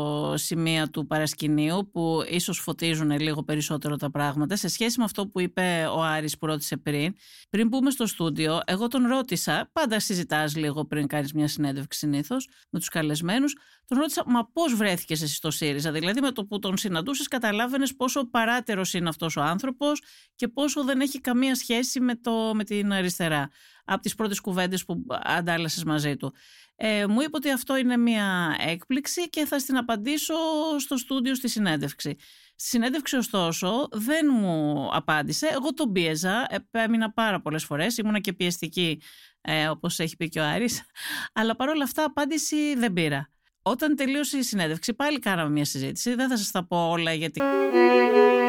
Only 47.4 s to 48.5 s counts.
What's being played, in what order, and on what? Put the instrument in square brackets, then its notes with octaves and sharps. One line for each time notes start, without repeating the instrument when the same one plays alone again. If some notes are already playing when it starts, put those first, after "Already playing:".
Already playing: [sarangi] C#4
[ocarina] G4
[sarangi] B3 [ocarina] F4
[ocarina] F#4
A4
[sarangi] B3 [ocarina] G#4
[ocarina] G4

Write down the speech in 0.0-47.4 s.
σημεία του παρασκηνίου που ίσως φωτίζουν λίγο περισσότερο τα πράγματα σε σχέση με αυτό που είπε ο Άρης που ρώτησε πριν. Πριν μπούμε στο στούντιο, εγώ τον ρώτησα, πάντα συζητάς λίγο πριν κάνεις μια συνέντευξη συνήθως με τους καλεσμένους, τον ρώτησα μα πώς βρέθηκες εσύ στο ΣΥΡΙΖΑ, δηλαδή με το που τον συναντούσες καταλάβαινες πόσο παράτερος είναι αυτός ο άνθρωπος και πόσο δεν έχει καμία σχέση με, το, με την αριστερά από τις πρώτες κουβέντες που αντάλλασες μαζί του. Ε, μου είπε ότι αυτό είναι μια έκπληξη και θα στην απαντήσω στο στούντιο στη συνέντευξη. Στη συνέντευξη ωστόσο δεν μου απάντησε, εγώ τον πίεζα, έμεινα πάρα πολλές φορές, ήμουνα και πιεστική ε, όπως έχει πει και ο Άρης, αλλά παρόλα αυτά απάντηση δεν πήρα. Όταν τελείωσε η συνέντευξη πάλι κάναμε μια συζήτηση, δεν θα σας τα πω όλα γιατί